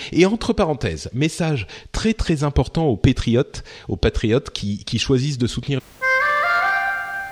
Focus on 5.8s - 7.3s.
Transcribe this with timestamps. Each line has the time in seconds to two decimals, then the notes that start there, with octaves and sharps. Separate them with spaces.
6.02 C5
6.22 D5
6.43 F5
6.64 G5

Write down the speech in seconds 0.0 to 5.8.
Et entre parenthèses, message très très important aux patriotes, aux patriotes qui, choisissent de soutenir